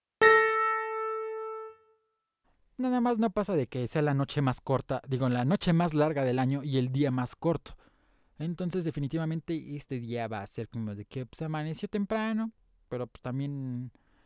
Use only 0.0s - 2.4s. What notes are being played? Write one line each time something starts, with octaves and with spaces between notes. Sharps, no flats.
A4 A#6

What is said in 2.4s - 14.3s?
Nada más no pasa de que sea la noche más corta, digo, la noche más larga del año y el día más corto. Entonces definitivamente este día va a ser como de que se pues, amaneció temprano, pero pues también